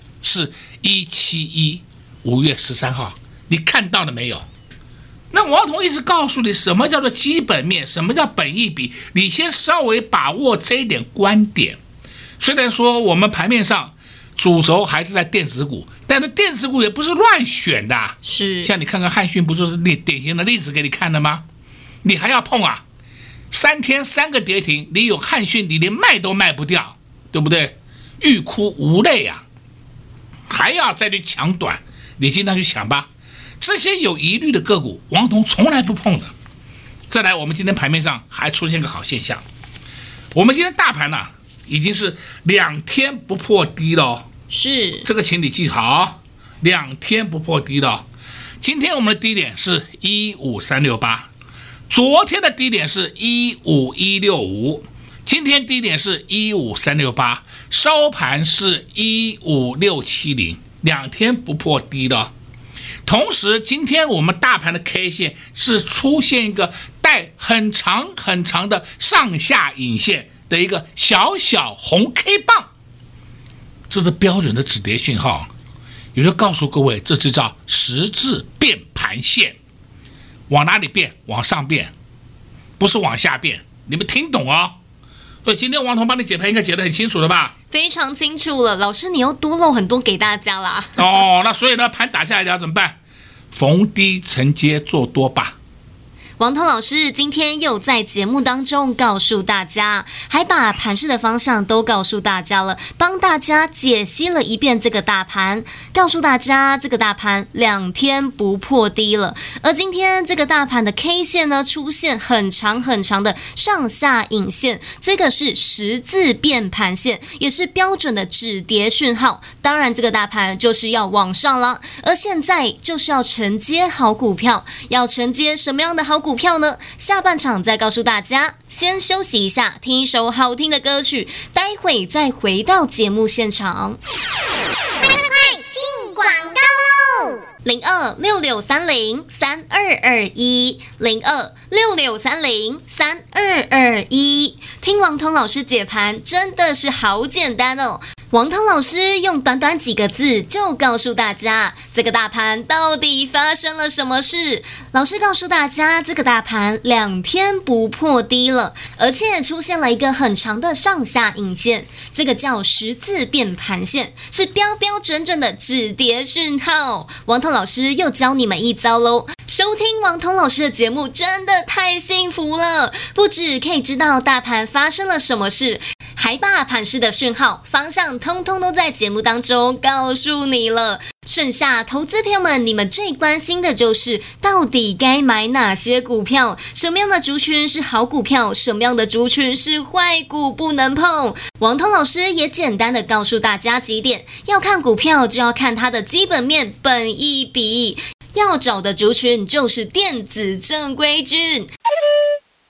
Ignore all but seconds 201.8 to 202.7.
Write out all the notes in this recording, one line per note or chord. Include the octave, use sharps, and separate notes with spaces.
A#5
D5
E5
D5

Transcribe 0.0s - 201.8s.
是一七一。五月十三号，你看到了没有？那王彤一直告诉你，什么叫做基本面，什么叫本益比，你先稍微把握这一点观点。虽然说我们盘面上。主轴还是在电子股，但是电子股也不是乱选的，是像你看看汉讯，不就是那典型的例子给你看的吗？你还要碰啊？三天三个跌停，你有汉讯，你连卖都卖不掉，对不对？欲哭无泪呀，还要再去抢短，你尽量去抢吧。这些有疑虑的个股，王彤从来不碰的。再来，我们今天盘面上还出现个好现象，我们今天大盘呢、啊？已经是两天不破低了哦，是这个，请你记好，两天不破低了。今天我们的低点是一五三六八，昨天的低点是一五一六五，今今天低点是一五三六八，收盘是一五六七零，两天不破低的。同时，今天我们大盘的 K 线是出现一个带很长很长的上下影线的一个小小红 K 棒，这是标准的止跌讯号。也就告诉各位，这就叫十字变盘线，往哪里变？往上变，不是往下变。你们听懂哦？对，今天王彤帮你解盘，应该解得很清楚了吧？非常清楚了，老师，你又多漏很多给大家啦。哦，那所以呢，盘打下来要怎么办？逢低承接做多吧。王涛老师今天又在节目当中告诉大家，还把盘势的方向都告诉大家了，帮大家解析了一遍这个大盘，告诉大家这个大盘两天不破低了。而今天这个大盘的 K 线呢，出现很长很长的上下影线，这个是十字变盘线，也是标准的止跌讯号。当然，这个大盘就是要往上了，而现在就是要承接好股票，要承接什么样的好股？股票呢？下半场再告诉大家，先休息一下，听一首好听的歌曲，待会再回到节目现场。快快快，进广告喽！零二六六三零三二二一，零二六六三零三二二一，听王彤老师解盘真的是好简单哦。王涛老师用短短几个字就告诉大家，这个大盘到底发生了什么事。老师告诉大家，这个大盘两天不破低了，而且出现了一个很长的上下影线，这个叫十字变盘线，是标标准准的止跌讯号。王涛老师又教你们一招喽！收听王彤老师的节目真的太幸福了，不止可以知道大盘发生了什么事。还把盘势的讯号方向通通都在节目当中告诉你了。剩下投资朋友们，你们最关心的就是到底该买哪些股票？什么样的族群是好股票？什么样的族群是坏股不能碰？王通老师也简单的告诉大家几点：要看股票就要看它的基本面、本益比；要找的族群就是电子正规军。